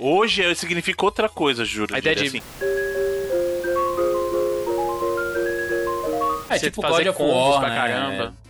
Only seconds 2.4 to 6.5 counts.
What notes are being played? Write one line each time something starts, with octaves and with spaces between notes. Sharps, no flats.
G4 C#5 G#6
G#6
G4 C#5
F4 C5
F4 C5 G6
C#6
C6
F4 G#4 C5 D#6
C6
F4 G#4 C5
F4 A#4 C#5 A#5
G#5
C6
F4 A#4 C#5 C6
F6
F4 A#4 C#5 G6
G#6
G#6
F4 A#4 C#5 G#6
C6
D#4 A#4 C#5 D#5
F5
C#6
D#6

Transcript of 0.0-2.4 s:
Hoje é- significa outra coisa, juro. A ideia de assim.